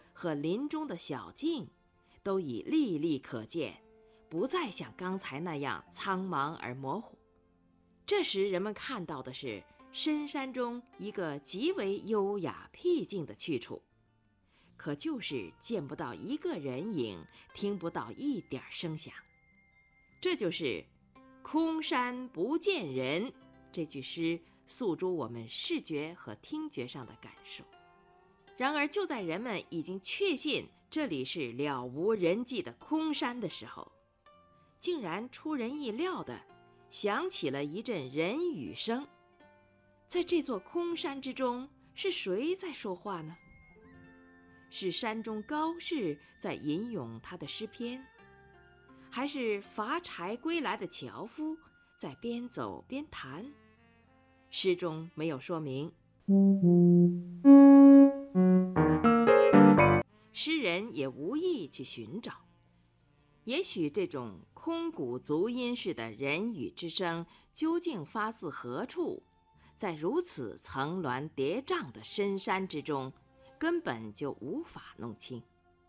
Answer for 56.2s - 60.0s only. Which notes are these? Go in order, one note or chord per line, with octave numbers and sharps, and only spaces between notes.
G3
F3
C#4
F#3
E2 D#3
A#3 E6
G#4 A#4 C5 C#5
D3 G3 A#3 D4 B4
G1 F4 D5 B5 C#7 D#7